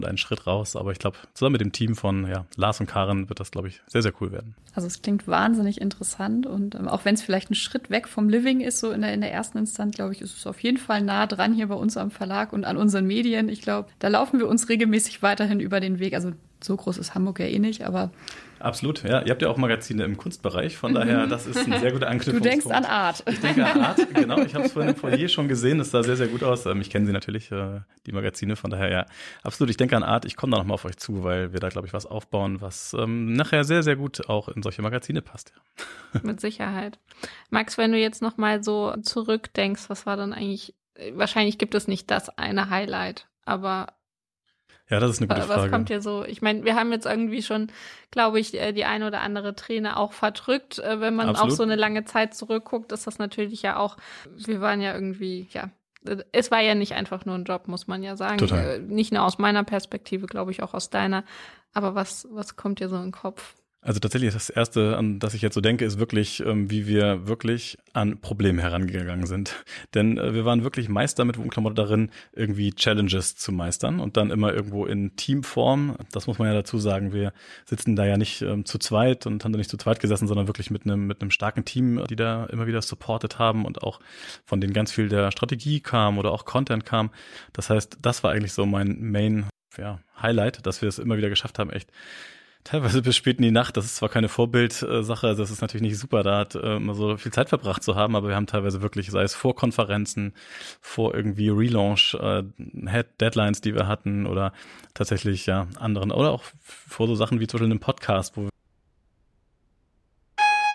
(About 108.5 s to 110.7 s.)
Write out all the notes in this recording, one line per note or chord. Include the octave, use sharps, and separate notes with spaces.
G#5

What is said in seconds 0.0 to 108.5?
und ein Schritt raus. Aber ich glaube, zusammen mit dem Team von ja, Lars und Karen wird das, glaube ich, sehr, sehr cool werden. Also es klingt wahnsinnig interessant und ähm, auch wenn es vielleicht ein Schritt weg vom Living ist, so in der, in der ersten Instanz, glaube ich, ist es auf jeden Fall nah dran hier bei uns am Verlag und an unseren Medien. Ich glaube, da laufen wir uns regelmäßig weiterhin über den Weg. Also so groß ist Hamburg ja eh nicht, aber. Absolut, ja. Ihr habt ja auch Magazine im Kunstbereich, von mhm. daher, das ist ein sehr guter Anknüpfungspunkt. Du denkst an Art. Ich denke an Art, genau. Ich habe es vorhin im Foyer schon gesehen, das sah sehr, sehr gut aus. Ähm, ich kenne sie natürlich, äh, die Magazine, von daher, ja. Absolut, ich denke an Art. Ich komme da nochmal auf euch zu, weil wir da, glaube ich, was aufbauen, was ähm, nachher sehr, sehr gut auch in solche Magazine passt. Ja. Mit Sicherheit. Max, wenn du jetzt nochmal so zurückdenkst, was war dann eigentlich, wahrscheinlich gibt es nicht das eine Highlight, aber ja, das ist eine gute Was Frage. Was kommt dir so? Ich meine, wir haben jetzt irgendwie schon, glaube ich, äh, die eine oder andere Träne auch verdrückt. Äh, wenn man Absolut. auf so eine lange Zeit zurückguckt, ist das natürlich ja auch, wir waren ja irgendwie, ja, es war ja nicht einfach nur ein Job, muss man ja sagen. Total. Äh, nicht nur aus meiner Perspektive, glaube ich, auch aus deiner. Aber was, was kommt dir so in den Kopf? Also tatsächlich das erste, an das ich jetzt so denke, ist wirklich, ähm, wie wir wirklich an Probleme herangegangen sind. Denn äh, wir waren wirklich Meister mit Wohnklamotte darin, irgendwie Challenges zu meistern und dann immer irgendwo in Teamform. Das muss man ja dazu sagen. Wir sitzen da ja nicht ähm, zu zweit und haben da nicht zu zweit gesessen, sondern wirklich mit einem mit einem starken Team, die da immer wieder supported haben und auch von denen ganz viel der Strategie kam oder auch Content kam. Das heißt, das war eigentlich so mein Main ja, Highlight, dass wir es immer wieder geschafft haben, echt teilweise bis spät in die Nacht. Das ist zwar keine Vorbildsache, also das ist natürlich nicht super, da hat äh, immer so viel Zeit verbracht zu haben, aber wir haben teilweise wirklich, sei es vor Konferenzen, vor irgendwie Relaunch, äh, Deadlines, die wir hatten oder tatsächlich ja anderen oder auch vor so Sachen wie zum Beispiel einem Podcast, wo wir